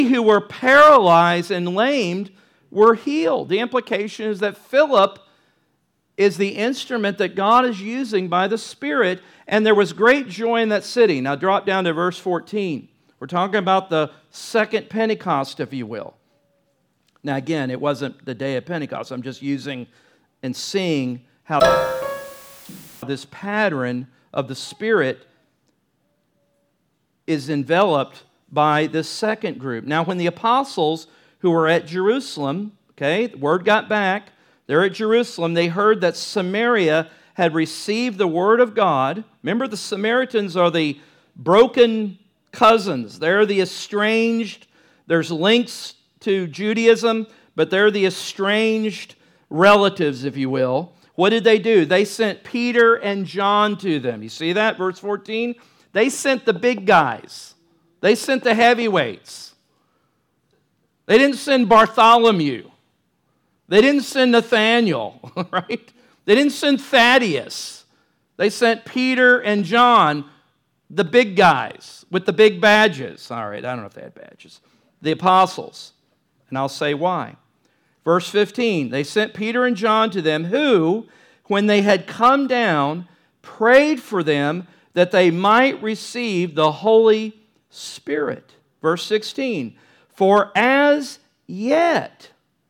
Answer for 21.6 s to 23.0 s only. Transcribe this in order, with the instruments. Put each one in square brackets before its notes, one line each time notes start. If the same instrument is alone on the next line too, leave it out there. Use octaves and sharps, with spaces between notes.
[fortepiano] A#4 C5 D5 [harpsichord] E5 G#5
[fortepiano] C#5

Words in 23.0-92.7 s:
this pattern of the Spirit is enveloped by the second group. Now, when the apostles who were at Jerusalem, Okay, the word got back. They're at Jerusalem. They heard that Samaria had received the word of God. Remember, the Samaritans are the broken cousins, they're the estranged. There's links to Judaism, but they're the estranged relatives, if you will. What did they do? They sent Peter and John to them. You see that? Verse 14? They sent the big guys, they sent the heavyweights. They didn't send Bartholomew. They didn't send Nathaniel, right? They didn't send Thaddeus. They sent Peter and John, the big guys with the big badges. All right, I don't know if they had badges. The apostles. And I'll say why. Verse 15 They sent Peter and John to them, who, when they had come down, prayed for them that they might receive the Holy Spirit. Verse 16 For as yet